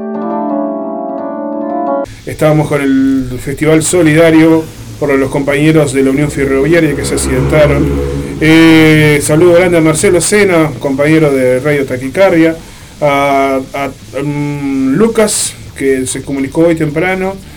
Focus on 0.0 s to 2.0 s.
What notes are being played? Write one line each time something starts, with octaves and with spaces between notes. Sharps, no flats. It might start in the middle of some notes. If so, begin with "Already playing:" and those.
Already playing: A3 G4 D5
F3 D4
E4
D4
G3 C#4
A#3
C#4
A2 D4
G3 E4
F4
E4
C#4